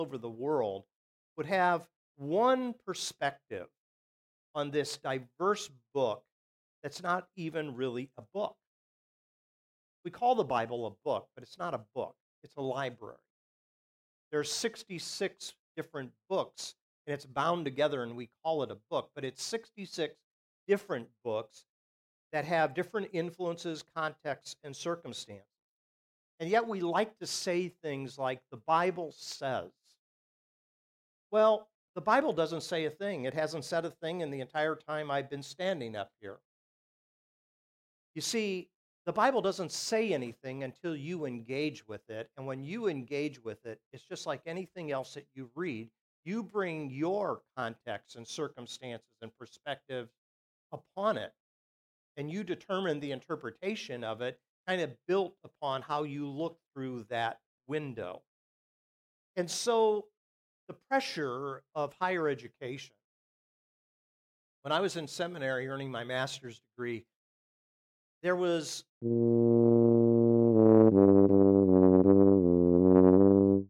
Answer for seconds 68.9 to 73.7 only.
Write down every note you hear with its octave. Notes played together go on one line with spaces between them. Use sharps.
A#2
A2
G2
G2
F#2
G2
F2
F#2
G2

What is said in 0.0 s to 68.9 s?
over the world, would have one perspective on this diverse book that's not even really a book. We call the Bible a book, but it's not a book, it's a library. There are 66 different books, and it's bound together, and we call it a book, but it's 66 different books that have different influences, contexts, and circumstances. And yet we like to say things like the Bible says. Well, the Bible doesn't say a thing. It hasn't said a thing in the entire time I've been standing up here. You see, the Bible doesn't say anything until you engage with it. And when you engage with it, it's just like anything else that you read. You bring your context and circumstances and perspective upon it. And you determine the interpretation of it, kind of built upon how you look through that window. And so the pressure of higher education. When I was in seminary earning my master's degree, there was